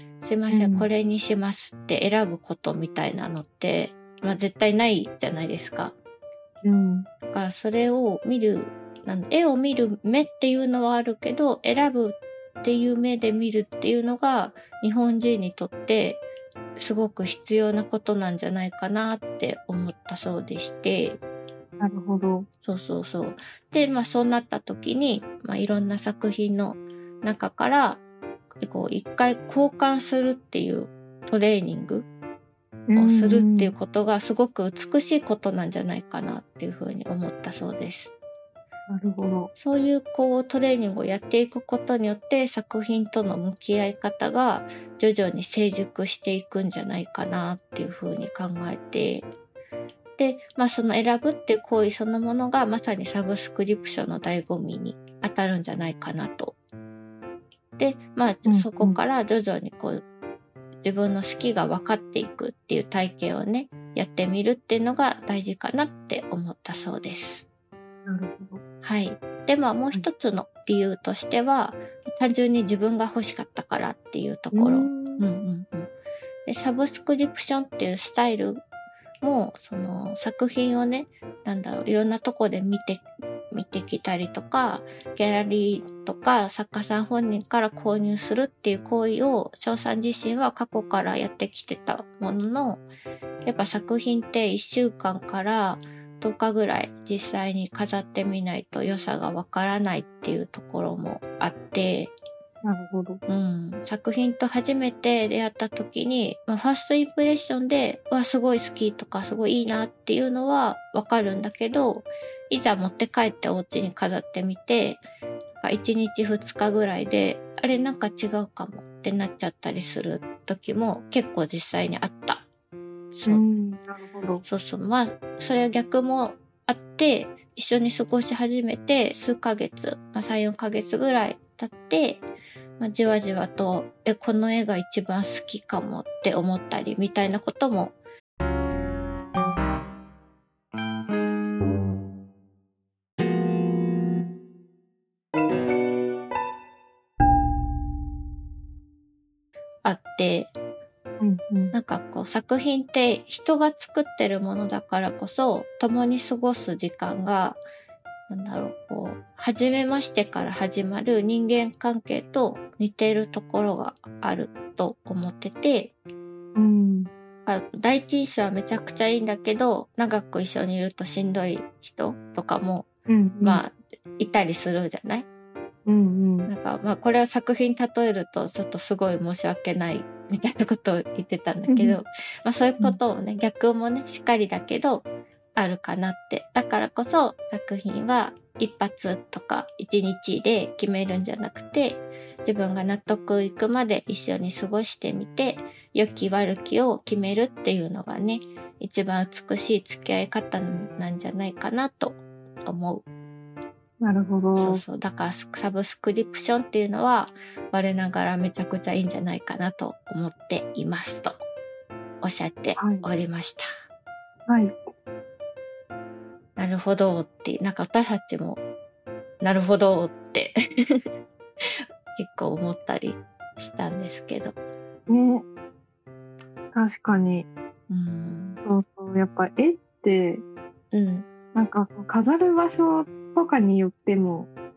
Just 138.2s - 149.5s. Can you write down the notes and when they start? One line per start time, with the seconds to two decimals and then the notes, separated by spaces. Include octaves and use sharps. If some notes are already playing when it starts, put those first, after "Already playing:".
138.40 C#2 F#3 C#4 F4
138.71 E1
139.34 F3 F#3 G5 D6
139.57 C2 C3 D#3 G3
140.74 A2 G5
141.09 G#3 D#4 G#4
141.60 G2
143.19 F3 G#3 A#3 B3 F4 F#4
145.34 D#3 B4 F5 E7
145.49 G#1 B2 F#3
145.67 D4 F#4 C#7
146.31 B4 A5
147.20 D#1 B1 A#2 D4